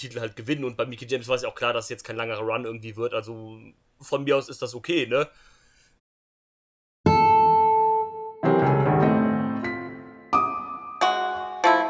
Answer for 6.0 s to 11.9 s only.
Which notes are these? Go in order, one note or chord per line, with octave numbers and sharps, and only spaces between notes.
A4
C3 E3 F#3 C4 G4 A#4
C#2 G3 C#4 A4 G#5
D#1 G#1 G2 G3
A2 A3 C4 D#5
F4 B6
D6 D#6
G#3 F#4
F3 A3 E4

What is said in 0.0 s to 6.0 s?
Titel halt gewinnen. Und bei Mickey James war es ja auch klar, dass jetzt kein langer Run irgendwie wird. Also, von mir aus ist das okay, ne?